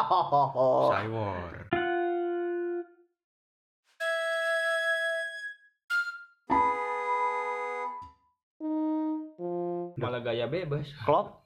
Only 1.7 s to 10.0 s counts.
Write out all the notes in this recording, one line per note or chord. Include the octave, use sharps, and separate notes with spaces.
F4 F#5
E5 G#6
F6
B3 G#4 A5 B5
D#4
F3